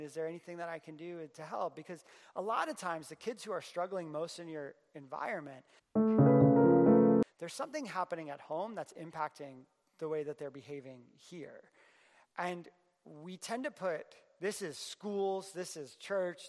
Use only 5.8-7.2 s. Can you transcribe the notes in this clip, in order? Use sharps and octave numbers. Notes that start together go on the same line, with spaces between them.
A3
C#3
B4
C#3
A#4
F3
A3 B4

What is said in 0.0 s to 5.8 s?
Is there anything that I can do to help? Because a lot of times, the kids who are struggling most in your environment,